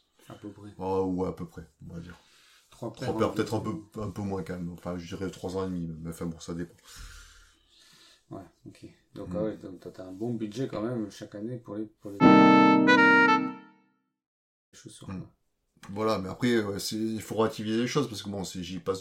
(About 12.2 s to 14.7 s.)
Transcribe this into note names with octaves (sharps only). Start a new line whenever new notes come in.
C3 D#3 G3 A#3 D#4 A4
B4
A#4
A4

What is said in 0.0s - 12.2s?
À peu près. Oh, ouais, à peu près, on va dire. Trois paires, Trois en paires, peut-être un peu, un peu moins quand même. Enfin, je dirais trois ans et demi, mais enfin bon, ça dépend. Ouais, ok. Donc, Mm. ah ouais, donc t'as un bon budget quand même chaque année pour les, pour les